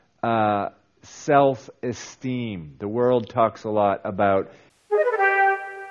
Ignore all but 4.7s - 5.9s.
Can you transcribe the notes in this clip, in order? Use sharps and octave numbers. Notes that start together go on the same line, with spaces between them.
G#4
D#5
B4
A4
G4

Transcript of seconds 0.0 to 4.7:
uh, self esteem, the world talks a lot about